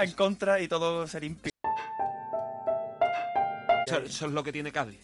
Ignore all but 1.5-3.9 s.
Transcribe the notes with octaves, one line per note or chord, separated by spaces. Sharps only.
A5
G5
E5
E5
F5
G5
F5